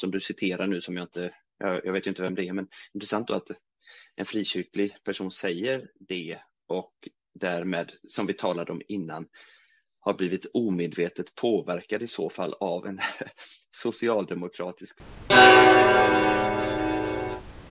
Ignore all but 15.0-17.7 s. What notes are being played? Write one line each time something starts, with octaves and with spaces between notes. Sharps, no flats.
G#2 B2 G3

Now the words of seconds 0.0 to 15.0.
som du citerar nu som jag inte, jag, jag vet inte vem det är, men intressant då att en frikyrklig person säger det och därmed, som vi talade om innan, har blivit omedvetet påverkad i så fall av en socialdemokratisk